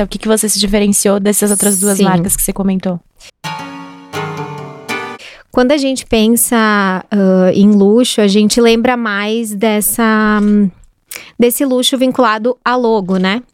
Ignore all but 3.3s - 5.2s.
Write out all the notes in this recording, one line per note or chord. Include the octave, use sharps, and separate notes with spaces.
F3 A#4 C#5 F#5 G#5
C#4
D#3 F#3 G#3 F4 A4
D3
C3
A#2 B3 D4 G4 A4 B4